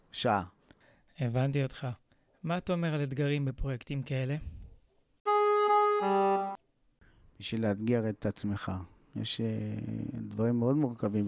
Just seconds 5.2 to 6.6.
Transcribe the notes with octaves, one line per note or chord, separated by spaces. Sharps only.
G#4
G#4
G3